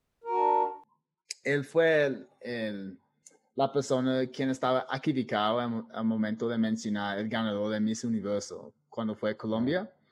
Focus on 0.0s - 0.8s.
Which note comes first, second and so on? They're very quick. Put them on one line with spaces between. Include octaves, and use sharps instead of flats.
A#4 F#4 D4